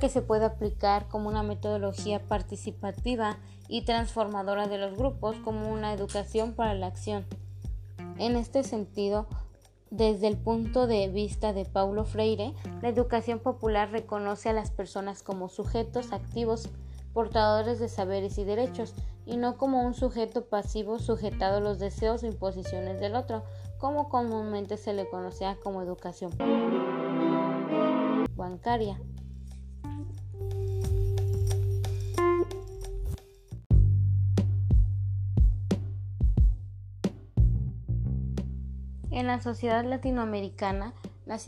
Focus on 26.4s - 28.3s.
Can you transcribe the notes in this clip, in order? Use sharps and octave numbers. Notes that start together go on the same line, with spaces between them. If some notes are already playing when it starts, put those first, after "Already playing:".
Already playing: F3 A#3 C#4
E3 G3 C4 F#4
E4
E3 A3 C4 D#4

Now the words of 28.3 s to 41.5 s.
bancaria. En la sociedad latinoamericana, las